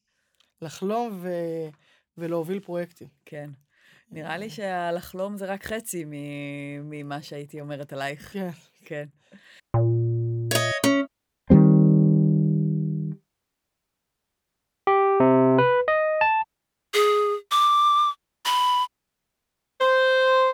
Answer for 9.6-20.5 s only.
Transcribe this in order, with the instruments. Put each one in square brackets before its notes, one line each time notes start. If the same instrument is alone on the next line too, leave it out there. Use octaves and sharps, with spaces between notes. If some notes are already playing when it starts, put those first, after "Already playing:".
[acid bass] A#2
[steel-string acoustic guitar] C#5 D#5
C#4
[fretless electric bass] D#3 F3 G3 C4
[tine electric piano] G4
C3
B4
D#5
A5
[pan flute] G#4
D6
B5
[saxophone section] C5